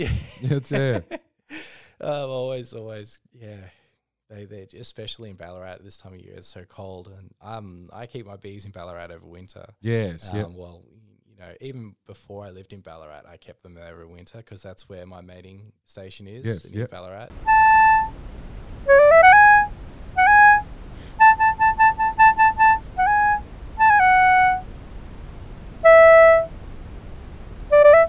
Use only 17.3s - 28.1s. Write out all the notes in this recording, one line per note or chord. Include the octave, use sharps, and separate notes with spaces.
A5
C#5
D5
E5
F#5
G#5
F#5
G#5
A5
A5
A5
A5
A5
A5
A5
A5
F#5
G#5
A5
G#5
F#5
E5
D5
D5
E5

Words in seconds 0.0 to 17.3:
yeah. Yeah, it's, yeah. Um, always, always, yeah. They, they, especially in Ballarat this time of year, it's so cold, and um, I keep my bees in Ballarat over winter. Yes, Um, yeah. Well, you know, even before I lived in Ballarat, I kept them there over winter because that's where my mating station is Yes, in yep. Ballarat.